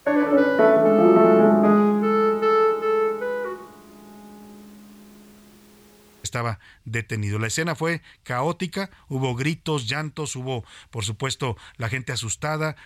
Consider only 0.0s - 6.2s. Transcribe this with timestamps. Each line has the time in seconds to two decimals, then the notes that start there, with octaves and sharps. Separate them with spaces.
0.06 D4 C#5
0.16 B4
0.22 D4 A4
0.32 C#4 B4
0.59 A3
0.76 A3
0.84 G#3 A4
0.98 F3
1.05 F#3
1.16 A3
1.24 G#3
1.39 G#3
1.44 A3
1.63 G#3 G#4
2.02 A4
2.42 A4
2.81 A4
3.21 B4
3.45 F#4